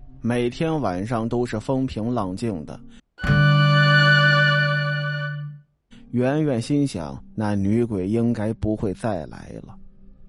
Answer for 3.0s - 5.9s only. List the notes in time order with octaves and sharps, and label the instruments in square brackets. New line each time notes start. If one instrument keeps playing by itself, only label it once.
[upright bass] D3 G3 [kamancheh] D5 F#6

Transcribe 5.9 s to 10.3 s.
圆圆心想，那女鬼应该不会再来了。